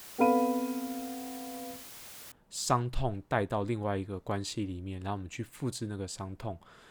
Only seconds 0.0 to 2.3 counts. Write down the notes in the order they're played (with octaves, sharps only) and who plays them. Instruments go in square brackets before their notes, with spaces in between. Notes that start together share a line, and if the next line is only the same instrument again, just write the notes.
[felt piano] B3 C4 A4 F5 B5 D#7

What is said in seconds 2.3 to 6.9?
伤痛带到另外一个关系里面，然后我们去复制那个伤痛。